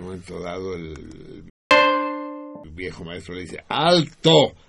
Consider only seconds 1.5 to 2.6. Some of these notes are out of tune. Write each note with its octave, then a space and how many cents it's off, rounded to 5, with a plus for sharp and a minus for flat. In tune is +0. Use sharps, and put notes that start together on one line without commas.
D4 +5 C5 +0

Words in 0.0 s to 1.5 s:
momento dado el,